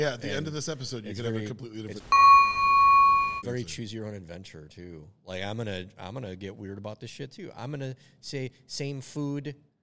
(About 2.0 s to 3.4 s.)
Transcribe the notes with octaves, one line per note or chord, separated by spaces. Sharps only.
C#6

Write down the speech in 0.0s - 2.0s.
Yeah, at the end of this episode, you could have a very- completely different It's